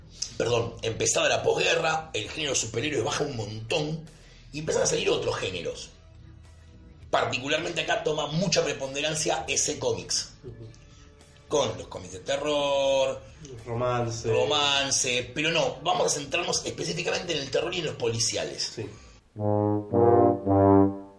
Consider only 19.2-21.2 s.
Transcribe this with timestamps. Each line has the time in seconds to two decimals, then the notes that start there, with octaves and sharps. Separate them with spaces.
19.38 G#2
19.92 G2 A#2
20.46 G2